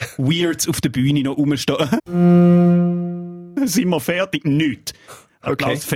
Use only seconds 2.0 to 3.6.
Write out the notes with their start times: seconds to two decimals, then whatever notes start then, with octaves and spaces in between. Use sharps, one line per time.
2.11 F3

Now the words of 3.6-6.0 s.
Sind wir fertig? Nicht. Applaus Okay.